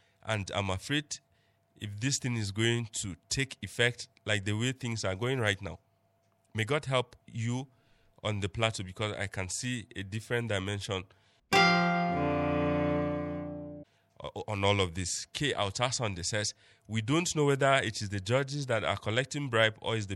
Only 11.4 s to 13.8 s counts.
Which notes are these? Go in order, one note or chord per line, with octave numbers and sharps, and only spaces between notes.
F3 G4 F5
F2 D3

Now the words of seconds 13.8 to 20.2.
uh, on all of this. K. Altasonde says, We don't know whether it is the judges that are collecting bribe or is the